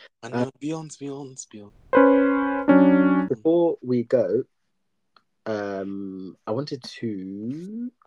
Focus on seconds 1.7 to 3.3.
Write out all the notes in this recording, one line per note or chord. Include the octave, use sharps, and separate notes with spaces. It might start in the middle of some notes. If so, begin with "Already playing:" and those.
C#4 B4 C5
F#3 C#4 D4